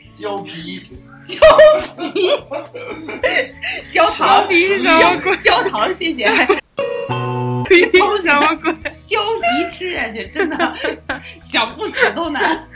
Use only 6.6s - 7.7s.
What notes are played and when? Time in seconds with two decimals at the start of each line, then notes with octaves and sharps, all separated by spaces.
6.79 A#4 B4 C#5
7.09 B2 B3 F#4 A5 B5 C6